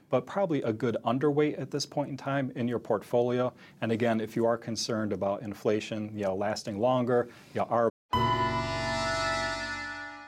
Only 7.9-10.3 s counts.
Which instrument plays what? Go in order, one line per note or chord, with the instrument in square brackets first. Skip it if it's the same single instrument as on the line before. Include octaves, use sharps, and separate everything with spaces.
[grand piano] F#1 A#2 F#4 [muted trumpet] D4 [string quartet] E5 G#5 A#5 [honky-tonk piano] B5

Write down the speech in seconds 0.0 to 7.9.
but probably a good underweight at this point in time in your portfolio. And again, if you are concerned about inflation, you know, lasting longer, you know, our